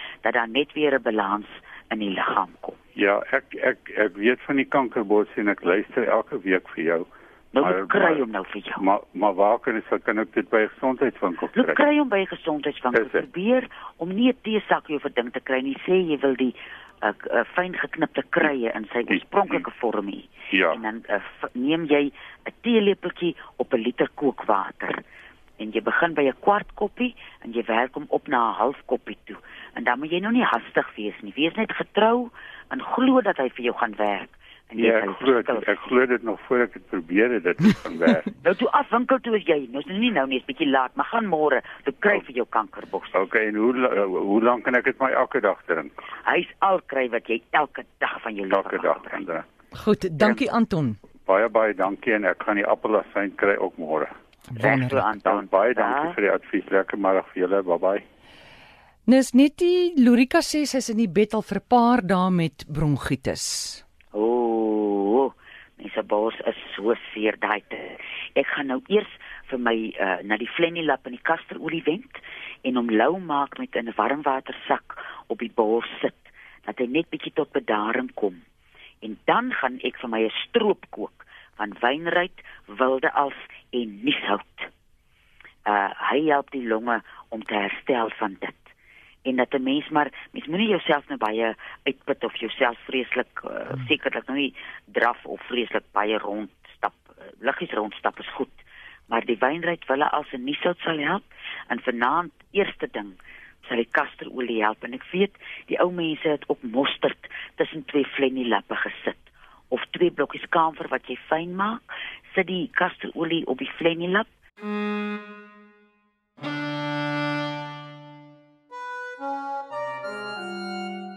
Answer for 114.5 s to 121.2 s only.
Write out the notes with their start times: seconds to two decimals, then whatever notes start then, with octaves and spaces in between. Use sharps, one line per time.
114.60 G#3
116.39 D3 D4
118.71 B4
119.20 C#4
119.71 C3 D5 A#5
120.03 C3 G#3 F6
120.36 G3 F4 F#5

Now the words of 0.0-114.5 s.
dat daar net weer 'n balans in die liggaam kom. Ja, ek ek ek weet van die kankerbos en ek luister elke week vir jou. Nou Maar- kry hom nou vir jou. Maar maar waar kan ek kan ek dit by 'n gesondheidswinkel Loop kry? kry hom by 'n gesondheidswinkel. Probeer om nie 'n teesakkie of 'n ding te kry nie. Sê jy wil die uh, uh, fyn geknipte kruie in sy oorspronklike vorm hê. Ja. En dan uh, neem jy 'n teelepeltjie op 'n liter kookwater. En jy begin by 'n kwart koppie en jy werk hom op na 'n half koppie toe. En dan moet jy nou nie hastig wees nie. Wees net getrou en glo dat hy vir jou gaan werk. En jy Ja, ek glo dit- ek glo dit nog voor ek dit probeer het dit gaan werk. Nou toe af winkel toe is jy. Nou is nou nie nou nie, is bietjie laat, maar gaan môre. Toe kry vir jou kankerbos. Okay, en hoe hoe lank kan ek dit my elke dag drink? Hy's al kry wat jy elke dag van jou lewe Elke dag kan drink. Goed, dankie Anton. Baie baie dankie en ek gaan die appelasyn kry ook môre. Reg so aan baie dankie vir die advies. Lekker middag vir julle. Bye bye. Net die Lurika sê sy's in die bed al vir 'n paar dae met bronkietis. O, mense bors is so seer daai tyd. Ek gaan nou eers vir my uh, na die Flenny lap in die kasterolie wend en hom lou maak met 'n warmwatersak op die bors sit dat hy net bietjie tot bedaring kom. En dan gaan ek vir my 'n stroop kook van wynruit, wilde als en nieshout. Uh hy help die longe om te herstel van dit. En dat 'n mens maar mens moenie jouself nou baie uitput of jouself vreeslik uh, sekerlik nou nie draf of vreeslik baie rondstap uh, liggies rondstap is goed. Maar die wynryk wille as 'n niesout sal help. En vanaand eerste ding sal die kasterolie help. En ek weet die ou mense het op mosterd tussen twee flenny lappe gesit of twee blokkies kamfer wat jy fyn maak sit die kasterolie op die flenny lap